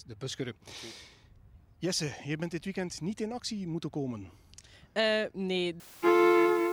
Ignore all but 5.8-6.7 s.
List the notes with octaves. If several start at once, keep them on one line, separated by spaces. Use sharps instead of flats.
F4 A4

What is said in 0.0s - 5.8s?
de Buskere. Jesse, je bent dit weekend niet in actie moeten komen. Uh, nee,